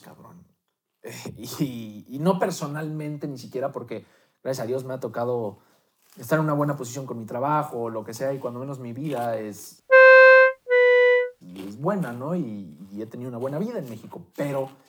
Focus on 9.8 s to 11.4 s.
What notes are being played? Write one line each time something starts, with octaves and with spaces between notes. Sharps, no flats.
C5
B4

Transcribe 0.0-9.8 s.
cabrón. Y, y no personalmente, ni siquiera porque, gracias a Dios, me ha tocado estar en una buena posición con mi trabajo, o lo que sea, y cuando menos mi vida es,